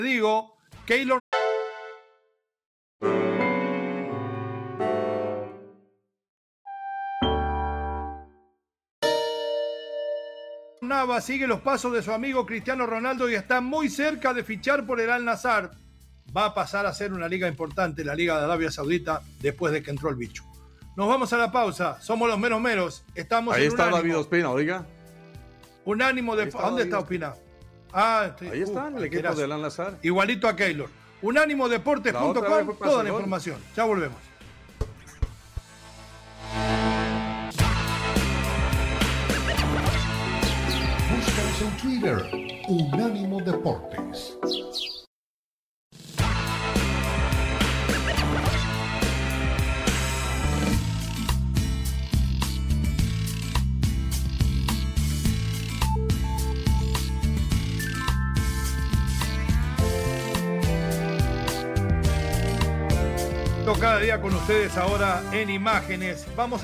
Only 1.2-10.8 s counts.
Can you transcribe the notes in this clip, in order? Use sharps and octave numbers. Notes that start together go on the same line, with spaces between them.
A4 C5 E5 F#5 F#6
A2 F#3 G3 C4 D4 F#4
C#3 B3 C7
A2 C3 F#4
G#2 G3 A3 F#4
G5
D2 G7
D#4 A#4 D5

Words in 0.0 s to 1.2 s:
digo, Keylor